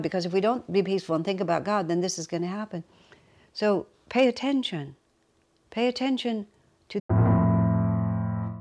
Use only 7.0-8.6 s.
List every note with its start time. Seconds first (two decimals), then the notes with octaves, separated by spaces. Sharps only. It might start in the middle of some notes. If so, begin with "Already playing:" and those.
7.09 F2 A2
7.17 A#2
7.25 F2 A2